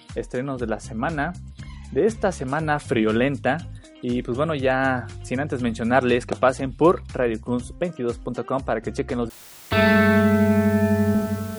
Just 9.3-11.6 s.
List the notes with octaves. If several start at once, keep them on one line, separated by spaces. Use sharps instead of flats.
G2 G#3 A3